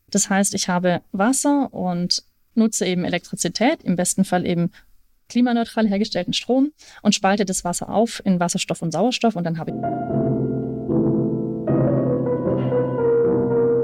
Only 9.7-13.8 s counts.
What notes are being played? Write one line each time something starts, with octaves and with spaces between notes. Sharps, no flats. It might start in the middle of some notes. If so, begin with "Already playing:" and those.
Already playing: C3 E3 A3 F5
F5
C#2 C3 E3 A3 E5
C#2 C3 E3 A3
C#2 C3 E3 A3 D#5
C5
C#5
B4
B4
C2 B2 F#3 C5
B4
A#4
C2 B2 F#3
A#4